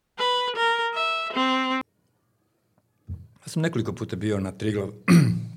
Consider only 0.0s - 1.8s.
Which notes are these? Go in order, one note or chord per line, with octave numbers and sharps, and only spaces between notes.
B4
A#4
E5
C4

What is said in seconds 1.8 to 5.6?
Ja sam nekoliko puta bio na Triglav,